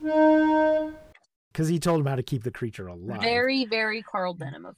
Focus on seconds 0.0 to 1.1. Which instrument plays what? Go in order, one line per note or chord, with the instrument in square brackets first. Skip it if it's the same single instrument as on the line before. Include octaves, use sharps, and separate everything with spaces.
[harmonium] D#4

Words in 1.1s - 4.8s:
because he told him how to keep the creature alive very, very Carl Denham of